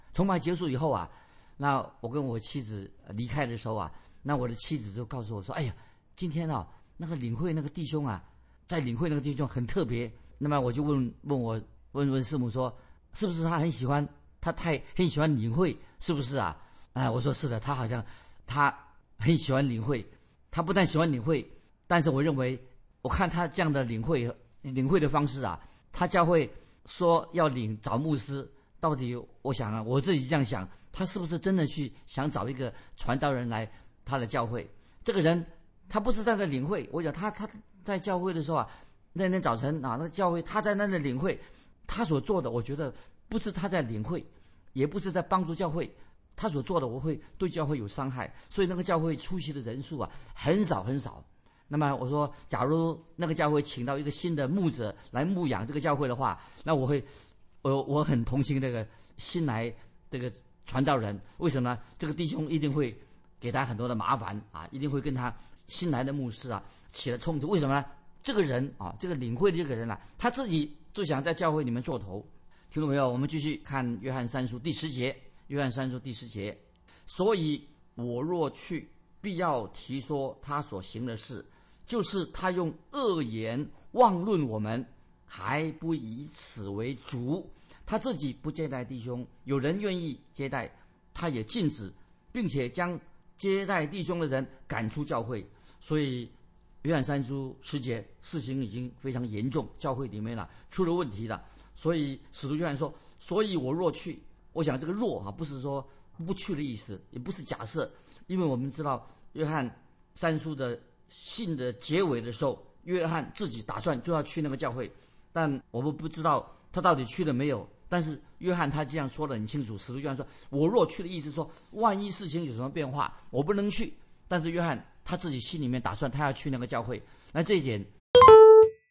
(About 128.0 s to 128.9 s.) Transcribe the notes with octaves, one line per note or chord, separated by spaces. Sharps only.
B4
C6
A4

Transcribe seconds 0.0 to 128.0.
崇拜结束以后啊，那我跟我妻子离开的时候啊，那我的妻子就告诉我说：“哎呀，今天啊，那个领会那个弟兄啊，在领会那个弟兄很特别。”那么我就问问我问问师母说：“是不是他很喜欢？他太很喜欢领会，是不是啊？”哎，我说是的，他好像他很喜欢领会。他不但喜欢领会，但是我认为，我看他这样的领会。领会的方式啊，他教会说要领找牧师，到底我想啊，我自己这样想，他是不是真的去想找一个传道人来他的教会？这个人他不是在那领会，我讲他他在教会的时候啊，那天早晨啊，那教会他在那里领会，他所做的，我觉得不是他在领会，也不是在帮助教会，他所做的我会对教会有伤害，所以那个教会出席的人数啊很少很少。那么我说，假如那个教会请到一个新的牧者来牧养这个教会的话，那我会，我我很同情这个新来这个传道人。为什么呢？这个弟兄一定会给他很多的麻烦啊，一定会跟他新来的牧师啊起了冲突。为什么呢？这个人啊，这个领会的这个人啊，他自己就想在教会里面做头。听众朋友，我们继续看约翰三书第十节。约翰三书第十节，所以我若去，必要提说他所行的事。就是他用恶言妄论我们，还不以此为主。他自己不接待弟兄，有人愿意接待，他也禁止，并且将接待弟兄的人赶出教会。所以，约翰三书十节事情已经非常严重，教会里面了出了问题了。所以使徒约翰说：“所以我若去，我想这个若啊，不是说不去的意思，也不是假设，因为我们知道约翰三书的。”信的结尾的时候，约翰自己打算就要去那个教会，但我们不知道他到底去了没有。但是约翰他这样说的很清楚，使徒约翰说：“我若去的意思说，万一事情有什么变化，我不能去。”但是约翰他自己心里面打算他要去那个教会，那这一点